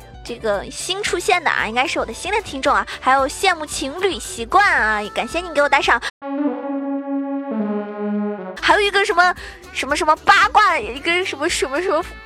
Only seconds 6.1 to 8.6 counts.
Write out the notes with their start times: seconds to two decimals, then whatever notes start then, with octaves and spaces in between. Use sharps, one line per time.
6.22 C#4
6.38 D4
6.47 B3
6.53 C#4
7.51 A3
7.59 G#3
8.38 F#3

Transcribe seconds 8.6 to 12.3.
还有一个什么什么什么八卦，一个什么什么什么。